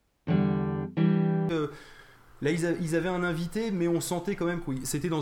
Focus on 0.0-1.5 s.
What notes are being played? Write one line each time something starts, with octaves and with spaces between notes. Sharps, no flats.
E2 D3 G3 D4
E3 G3 D4 G4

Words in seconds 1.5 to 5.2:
euh, Là, ils, a- ils avaient un invité, mais on sentait quand même que c'était dans